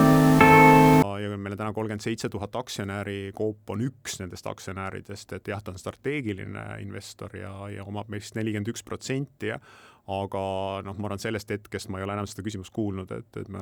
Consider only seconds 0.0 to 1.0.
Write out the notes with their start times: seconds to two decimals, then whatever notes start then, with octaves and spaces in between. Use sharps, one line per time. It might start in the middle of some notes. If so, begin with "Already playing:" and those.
Already playing: D#3 A3 C4 D5
0.41 D#3 A3 C4 A4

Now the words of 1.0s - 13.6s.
ja meil on täna kolmkümmend seitse tuhat aktsionäri, Coop on üks nendest aktsionäridest, et jah, ta on strateegiline investor ja, ja omab meist nelikümmend üks protsenti ja aga noh, ma arvan, sellest hetkest ma ei ole enam seda küsimust kuulnud, et, et me